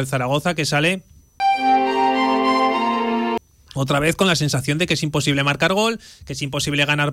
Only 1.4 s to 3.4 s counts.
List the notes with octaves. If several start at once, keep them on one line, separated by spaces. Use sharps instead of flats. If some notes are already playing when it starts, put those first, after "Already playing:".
Already playing: G5
A3 C4 G4
A#5
C6
C6
A#3 F4 A4 A#5